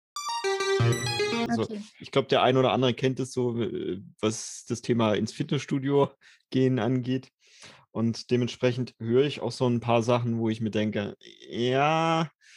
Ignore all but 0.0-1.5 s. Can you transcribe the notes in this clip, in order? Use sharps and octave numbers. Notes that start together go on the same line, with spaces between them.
D6
A#5
G4
G4
A#2
B6
G#5
G#4
A#3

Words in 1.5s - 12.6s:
Also okay. ich glaube, der ein oder andere kennt es so, was das Thema ins Fitnessstudio gehen angeht. Und dementsprechend höre ich auch so ein paar Sachen, wo ich mir denke, ja,